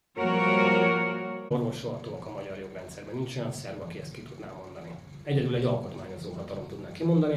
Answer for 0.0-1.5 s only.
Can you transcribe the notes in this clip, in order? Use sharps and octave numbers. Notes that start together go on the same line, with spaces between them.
F3 G3 A#3 F#4 A#4 C#5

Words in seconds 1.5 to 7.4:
orvosolhatóak a magyar jogrendszerben. Nincs olyan szerv, aki ezt ki tudná mondani. Egyedül egy alkotmányozó hatalom tudná kimondani,